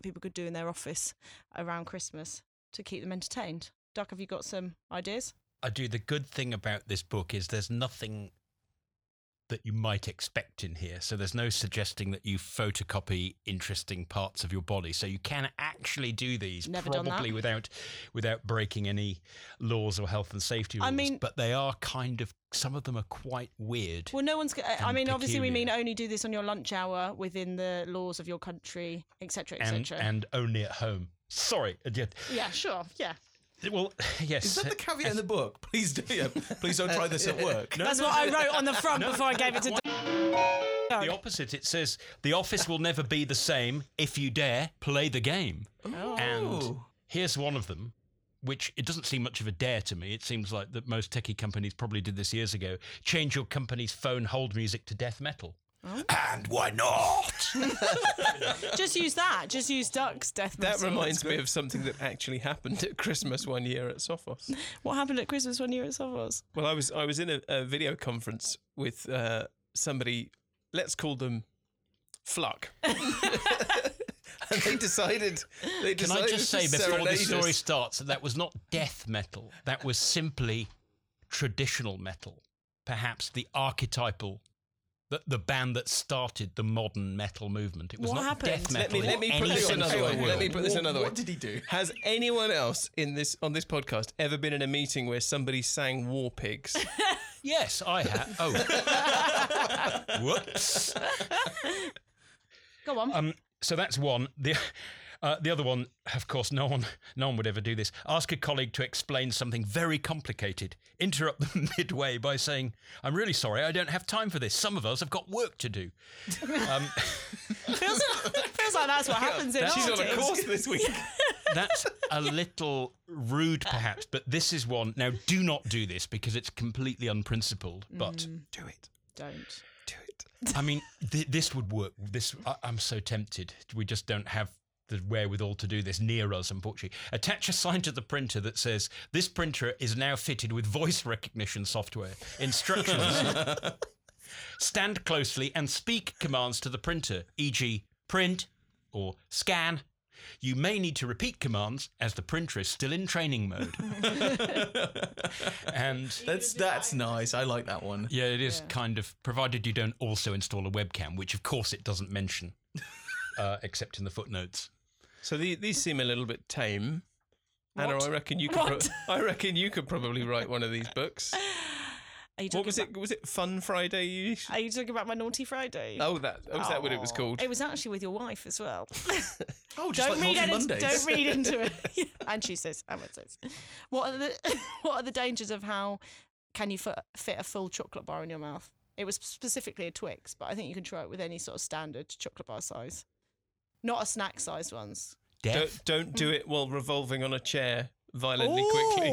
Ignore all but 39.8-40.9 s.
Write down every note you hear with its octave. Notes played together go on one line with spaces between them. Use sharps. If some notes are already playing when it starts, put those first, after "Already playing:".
D4 A#4 F5 B5
G3 E4 F4 C#5
F5 F#5 G#5 A#5
A4